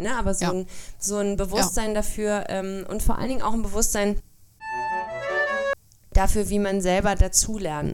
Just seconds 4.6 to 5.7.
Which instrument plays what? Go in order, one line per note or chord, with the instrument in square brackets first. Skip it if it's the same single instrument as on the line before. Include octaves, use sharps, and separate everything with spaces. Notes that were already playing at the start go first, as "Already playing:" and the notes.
Already playing: [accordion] A5
B2
F#3 A3
B2 E5
C#5
F#3 A3 D5
A2 C#5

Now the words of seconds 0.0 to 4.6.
Ne? Aber so, ja. ein, so ein Bewusstsein ja. dafür ähm, und vor allen Dingen auch ein Bewusstsein